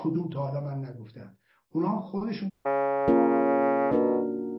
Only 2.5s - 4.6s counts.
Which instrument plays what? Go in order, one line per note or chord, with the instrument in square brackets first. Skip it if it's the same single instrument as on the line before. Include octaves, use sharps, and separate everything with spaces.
[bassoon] C#3
[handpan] A#3 C#4 F4 A#4
[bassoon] B2 [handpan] A#3 D4 F#4 A#4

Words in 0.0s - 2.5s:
کدوم تا حالا من نگفتم. اونا خودشون